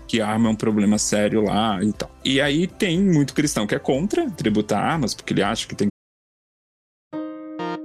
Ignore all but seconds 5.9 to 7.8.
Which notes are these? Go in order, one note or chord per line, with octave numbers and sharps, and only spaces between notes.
D#4 C5
F3 A#4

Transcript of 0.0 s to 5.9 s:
que arma é um problema sério lá e tal. E aí tem muito cristão que é contra tributar armas, porque ele acha que tem